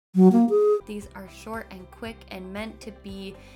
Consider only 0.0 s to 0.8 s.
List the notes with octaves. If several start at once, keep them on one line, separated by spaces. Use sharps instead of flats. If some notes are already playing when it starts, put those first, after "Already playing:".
F#3
A#3
G#4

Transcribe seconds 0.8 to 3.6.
These are short and quick and meant to be